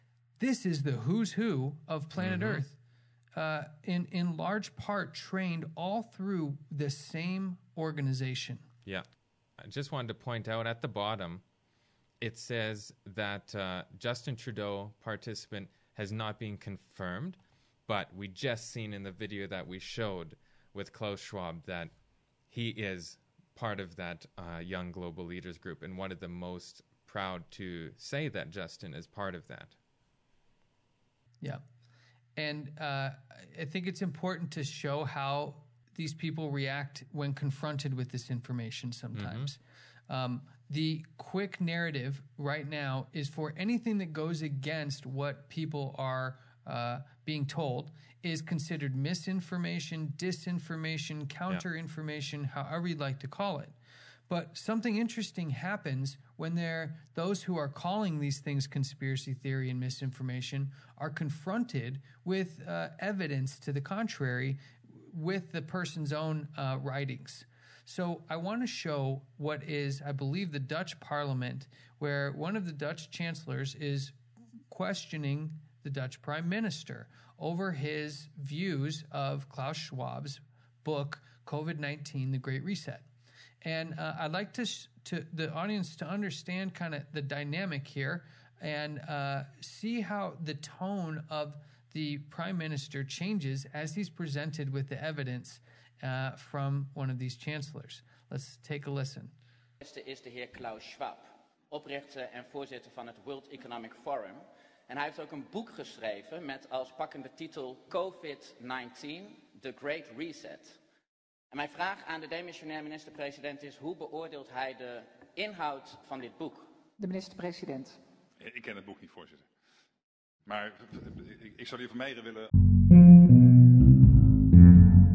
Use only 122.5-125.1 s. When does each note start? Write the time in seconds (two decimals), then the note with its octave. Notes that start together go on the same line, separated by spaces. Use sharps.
122.54 F#1
122.91 F3
123.29 B2
123.80 C2
124.03 G#1
124.53 F2
124.75 F#1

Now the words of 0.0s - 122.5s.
this is the who's who of planet mm-hmm. Earth, uh, in, in large part trained all through the same organization. Yeah. I just wanted to point out at the bottom it says that uh, Justin Trudeau participant has not been confirmed, but we just seen in the video that we showed with Klaus Schwab that he is part of that uh, young global leaders group and one of the most proud to say that Justin is part of that. Yeah. And uh, I think it's important to show how these people react when confronted with this information sometimes. Mm-hmm. Um, the quick narrative right now is for anything that goes against what people are uh, being told is considered misinformation, disinformation, counterinformation, however you'd like to call it. But something interesting happens when there those who are calling these things conspiracy theory and misinformation are confronted with uh, evidence to the contrary with the person's own uh, writings. So I want to show what is, I believe, the Dutch Parliament, where one of the Dutch chancellors is questioning the Dutch Prime Minister over his views of Klaus Schwab's book COVID nineteen: The Great Reset. And uh, I'd like to to the audience to understand kind of the dynamic here and uh, see how the tone of the prime minister changes as he's presented with the evidence uh, from one of these chancellors. Let's take a listen. eerste is de heer Klaus Schwab, oprichter en voorzitter van het World Economic Forum. En hij heeft ook een boek geschreven met als pakkende titel COVID-19, The Great Reset. En mijn vraag aan de demissionair minister-president is, hoe beoordeelt hij de inhoud van dit boek? De minister-president. Ik ken het boek niet, voorzitter. Maar ik, ik zou de heer Vermeijeren willen